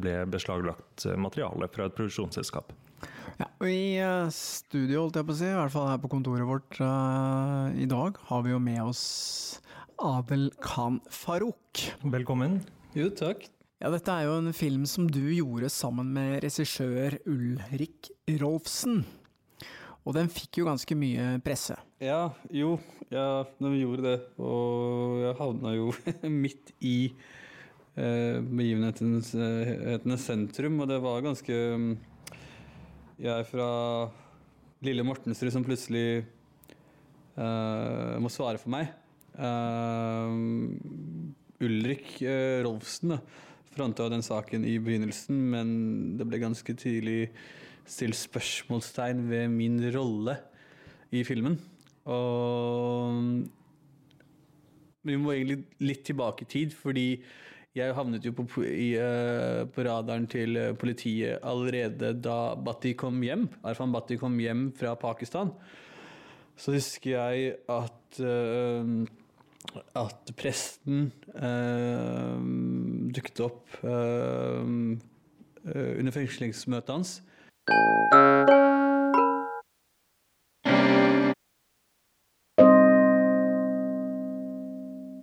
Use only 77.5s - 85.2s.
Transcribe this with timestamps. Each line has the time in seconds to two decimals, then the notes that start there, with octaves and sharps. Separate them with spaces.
77.68 A1 G#5 G6
78.12 C#3 D#5 E6 F6
78.48 C#4 C#5 G#5
79.14 A#4 B5
80.65 C3 G3 A#3 C#4 D4
82.58 G3 C4 C5 D#5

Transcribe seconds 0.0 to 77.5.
ble beslaglagt materiale fra et produksjonsselskap. Ja, og I eh, studio, holdt jeg på å si, i hvert fall her på kontoret vårt uh, i dag, har vi jo med oss Adel Khan Farouk. Velkommen. Jo, takk. Ja, dette er jo en film som du gjorde sammen med regissør Ulrik Rolfsen. Og den fikk jo ganske mye presse. Ja, jo, ja, den gjorde det. Og jeg havna jo midt i eh, begivenhetenes eh, sentrum, og det var ganske mm, Jeg fra lille Mortensrud som plutselig uh, må svare for meg. Uh, Ulrik uh, Rolfsen da, fronta den saken i begynnelsen, men det ble ganske tidlig stilt spørsmålstegn ved min rolle i filmen. Og vi må egentlig litt tilbake i tid, fordi jeg havnet jo på, i, eh, på radaren til eh, politiet allerede da Bhatti kom hjem. Arfan Bhatti kom hjem fra Pakistan. Så husker jeg at eh, at presten dukket opp under fengslingsmøtet hans.